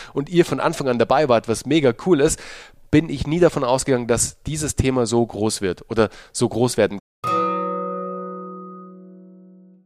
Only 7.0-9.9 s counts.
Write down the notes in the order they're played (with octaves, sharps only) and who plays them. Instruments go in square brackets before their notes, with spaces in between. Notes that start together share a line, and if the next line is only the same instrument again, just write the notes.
[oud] E3 F#3 [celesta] D#6